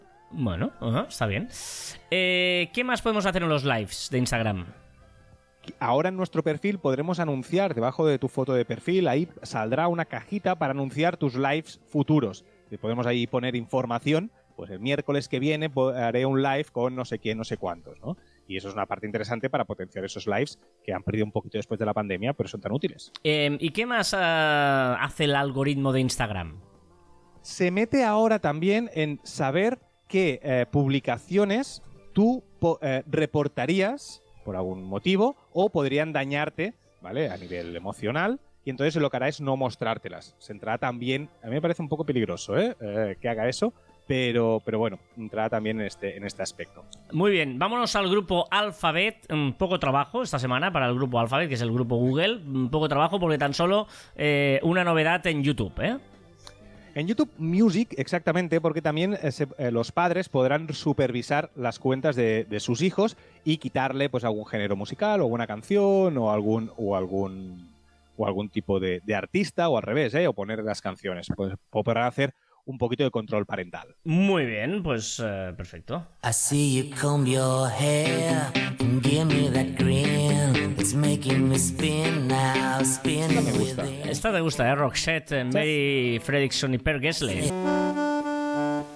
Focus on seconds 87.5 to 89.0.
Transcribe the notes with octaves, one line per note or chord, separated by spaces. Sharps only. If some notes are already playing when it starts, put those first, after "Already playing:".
Already playing: F#3
D4
D4
D4
D3